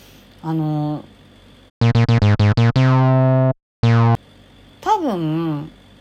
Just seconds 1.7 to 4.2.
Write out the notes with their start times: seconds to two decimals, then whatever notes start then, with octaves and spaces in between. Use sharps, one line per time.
1.81 A#2
1.95 A#2
2.09 A#2
2.22 G#2
2.39 G#2
2.57 A#2
2.76 C3
3.83 A#2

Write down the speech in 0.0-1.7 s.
あの